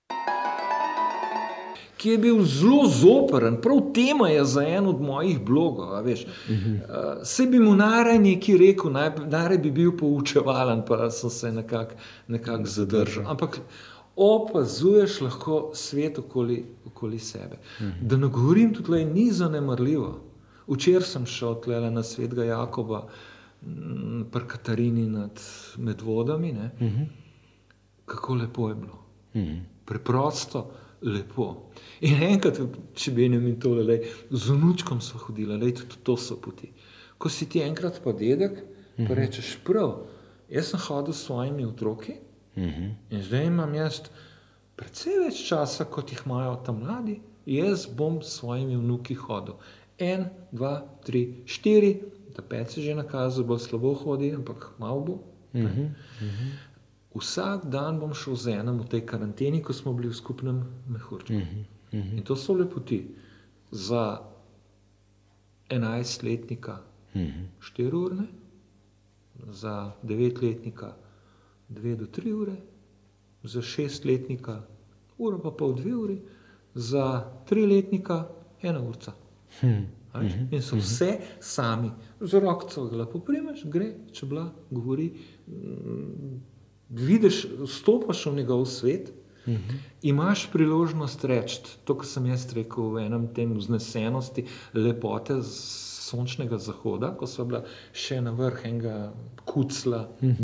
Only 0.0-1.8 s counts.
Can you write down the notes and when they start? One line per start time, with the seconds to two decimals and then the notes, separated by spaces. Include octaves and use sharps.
0.10 C4 A#5
0.27 G3 G#5
0.45 C4 F#5
0.58 G3 E5
0.71 A5
0.80 D#4 A#5
0.97 A3 B5
1.10 F#3 A#5
1.23 A5
1.31 A3 A#5
1.49 F#3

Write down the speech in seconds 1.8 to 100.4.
ki je bil zelo zoperen, prav tema je za en od mojih blogov. Veš, uh -huh. uh, se bi mu naraj nekaj rekel, naj- naraj bi bil poučevalen, pa sem se nekako nekak zadržal. Ampak opazuješ lahko svet okoli, okoli sebe. Uh -huh. Da ne govorim tudi, da ni zanemarljivo. Včeraj sem šel tle na svetega Jakoba, pri Katarini nad Medvodami. Ne? Uh -huh. Kako lepo je bilo. Uh -huh. Preprosto, lepo. In enkrat, če bi jim tole, lej, z unučkom so hodili, lej, tudi to so poti. Ko si ti enkrat pa dedek, uh -huh. pa rečeš prav, jaz sem hodil s svojimi otroki uh -huh. in zdaj imam jaz precej več časa, kot jih imajo tam mladi, jaz bom s svojimi vnuki hodil. En, dva, tri, štiri, da pet se že nakazal, bolj slabo hodi, ampak malo bo. Uh -huh. Uh -huh. Vsak dan bom šel z enim v tej karanteni, ko smo bili v skupnem mehurčku. Uh -huh. Uh -huh. In to so lepoti za enajstletnika, uh -huh. štiri urne, za devetletnika, dve do tri ure, za šestletnika, ura pa pol dve uri, za triletnika, ena urca. Hmm. In so vse sami, z roko ga lepo primeš, gre, če bila, govori. mm, Vidiš, vstopaš v njegov svet, uh -huh. imaš priložnost reči to, kar sem jaz rekel v enem tem vznesenosti, lepote sončnega zahoda, ko so bila še na vrh enega kucla uh -huh.